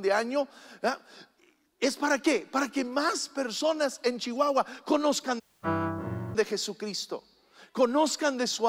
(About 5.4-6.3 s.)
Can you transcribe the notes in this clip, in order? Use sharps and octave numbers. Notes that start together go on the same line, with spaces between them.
G2 E3
F#2 A#2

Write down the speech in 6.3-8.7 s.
de Jesucristo, conozcan de su